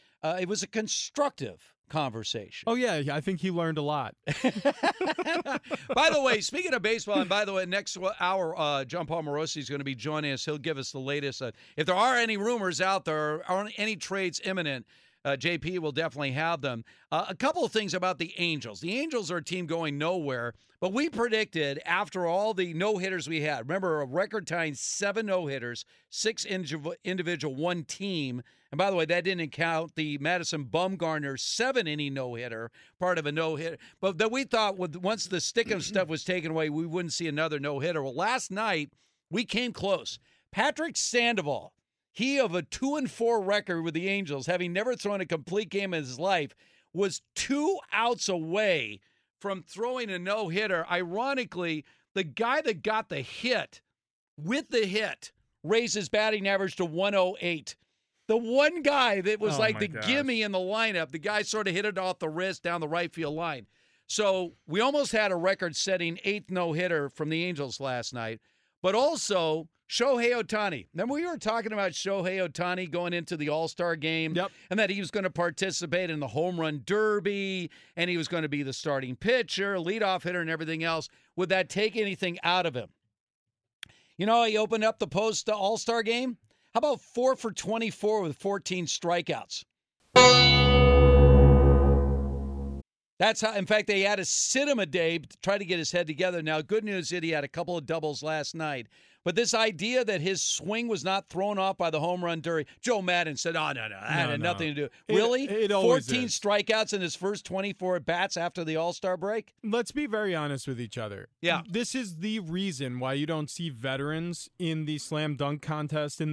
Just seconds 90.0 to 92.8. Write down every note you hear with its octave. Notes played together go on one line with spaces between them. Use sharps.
C#2 B3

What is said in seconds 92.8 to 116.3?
That's how, in fact, they had to sit him a day to try to get his head together. Now, good news is he had a couple of doubles last night. But this idea that his swing was not thrown off by the home run derby, Joe Maddon said, oh, no, no, that No, had no. nothing to do. It- really? it 14 is. strikeouts in his first 24 at bats after the All Star break? Let's be very honest with each other. Yeah. This is the reason why you don't see veterans in the slam dunk contest in